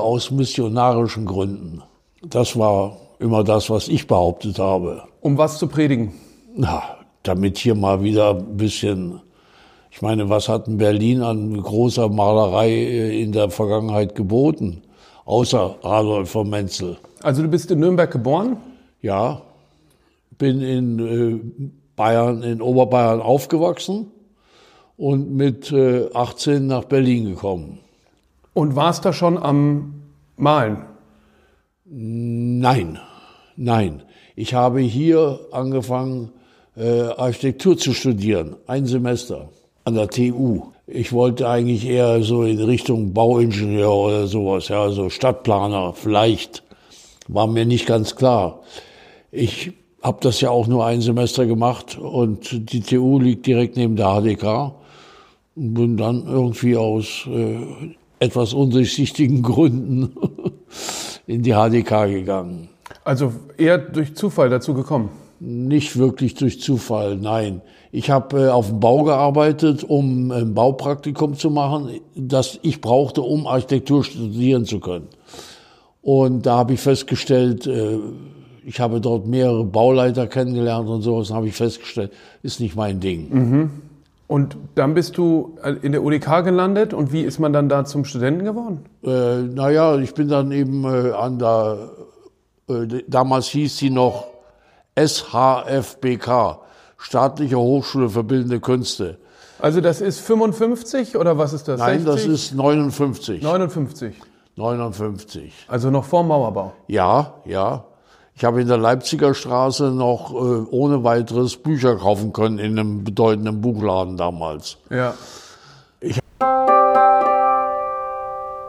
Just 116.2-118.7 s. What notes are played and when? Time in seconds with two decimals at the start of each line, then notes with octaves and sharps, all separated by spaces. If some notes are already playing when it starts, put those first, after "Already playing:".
116.41 C4
116.67 G4 D5
116.95 C4
117.21 G4 D5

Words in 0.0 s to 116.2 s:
aus missionarischen Gründen. Das war immer das, was ich behauptet habe. Um was zu predigen? Na, damit hier mal wieder ein bisschen, ich meine, was hat in Berlin an großer Malerei äh, in der Vergangenheit geboten? Außer Adolf von Menzel. Also du bist in Nürnberg geboren? Ja, bin in äh, Bayern, in Oberbayern aufgewachsen und mit 18 äh, nach Berlin gekommen. Und warst da schon am Malen? Nein, nein. Ich habe hier angefangen, äh, Architektur zu studieren, ein Semester an der TU. Ich wollte eigentlich eher so in Richtung Bauingenieur oder sowas, ja, so Stadtplaner vielleicht. War mir nicht ganz klar. Ich habe das ja auch nur ein Semester gemacht und die TU liegt direkt neben der HDK und bin dann irgendwie aus äh, etwas undurchsichtigen Gründen in die HDK gegangen. Also eher durch Zufall dazu gekommen? Nicht wirklich durch Zufall, nein. Ich habe äh, auf dem Bau gearbeitet, um ein Baupraktikum zu machen, das ich brauchte, um Architektur studieren zu können. Und da habe ich festgestellt, äh, ich habe dort mehrere Bauleiter kennengelernt und sowas, habe ich festgestellt, ist nicht mein Ding. Mhm. Und dann bist du äh, in der UDK gelandet und wie ist man dann da zum Studenten geworden? Äh, naja, ich bin dann eben äh, an der, äh, damals hieß sie noch SHFBK, Staatliche Hochschule für Bildende Künste. Also das ist 55 oder was ist das? Nein, 60? das ist 59. 59. 59. Also noch vor Mauerbau. Ja, ja. Ich habe in der Leipziger Straße noch äh, ohne weiteres Bücher kaufen können in einem bedeutenden Buchladen damals. Ja. Ich